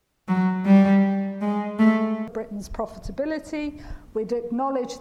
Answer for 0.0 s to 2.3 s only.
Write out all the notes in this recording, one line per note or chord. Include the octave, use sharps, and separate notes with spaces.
F#3
G3
G#3
A3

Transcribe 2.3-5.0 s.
Britain's profitability. We'd acknowledge